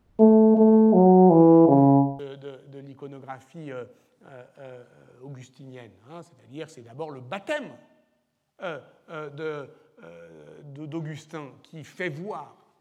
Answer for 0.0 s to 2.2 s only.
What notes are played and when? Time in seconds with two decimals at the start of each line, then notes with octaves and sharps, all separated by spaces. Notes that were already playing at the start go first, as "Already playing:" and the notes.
0.20 A3
0.57 A3
0.93 F#3
1.30 E3
1.68 C#3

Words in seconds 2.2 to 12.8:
l'iconographie augustinienne. Hein. C'est-à-dire, c'est d'abord le baptême d'Augustin qui fait voir